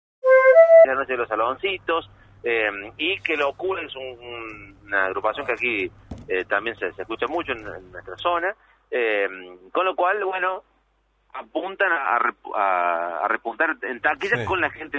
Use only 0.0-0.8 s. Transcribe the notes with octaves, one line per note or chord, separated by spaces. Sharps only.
C5
E5